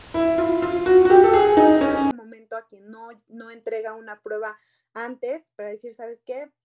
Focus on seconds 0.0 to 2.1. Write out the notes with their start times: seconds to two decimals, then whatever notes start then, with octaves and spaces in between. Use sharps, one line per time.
0.14 E4
0.38 F4
0.62 F4
0.86 F#4
1.05 F#4
1.10 G4
1.23 A4
1.34 G#4
1.57 D#4
1.81 C#4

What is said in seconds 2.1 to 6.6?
momento a quien no, no entrega una prueba antes para decir, ¿sabes qué?